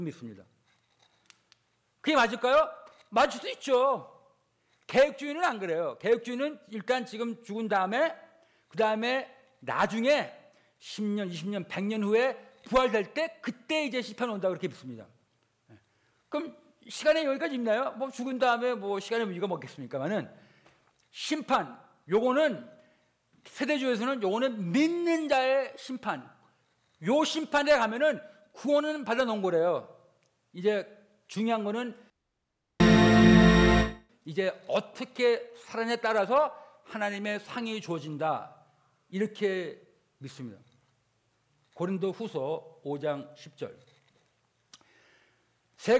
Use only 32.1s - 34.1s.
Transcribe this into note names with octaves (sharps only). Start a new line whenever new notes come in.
A1 F3 A3 F4 A#6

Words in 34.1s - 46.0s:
이제 어떻게 살아냐에 따라서 하나님의 상이 주어진다. 이렇게 믿습니다. 고린도 후서 5장 10절. 세